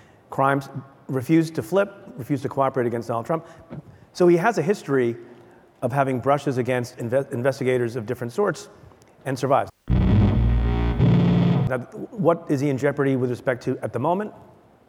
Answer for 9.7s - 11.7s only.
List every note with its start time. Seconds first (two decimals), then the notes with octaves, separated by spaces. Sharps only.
9.90 F#1 B1
10.10 G#1 G2 A#2 G#3
10.35 A#1
11.00 A#2 C#3 F3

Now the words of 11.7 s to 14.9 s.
Now, what is he in jeopardy with respect to at the moment?